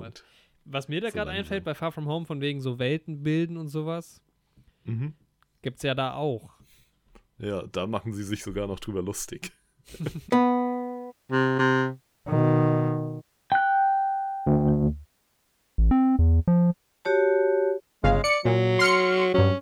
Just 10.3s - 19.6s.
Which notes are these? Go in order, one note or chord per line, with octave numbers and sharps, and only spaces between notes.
B3
C3
C3
B2 D#3
G5 F#6
D2
A1
C4
E2
F3
F#4 G4 C#5 A5
G1 C#3 G#3 F5
D5 C#7
A#2 F#3
C6 F6 C#7
G2 F#3 C#4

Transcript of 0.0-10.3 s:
Punkt. Was mir da So gerade einfällt bei Far From Home, von wegen so Welten bilden und sowas, Mhm. gibt's ja da auch. Ja, da machen sie sich sogar noch drüber lustig.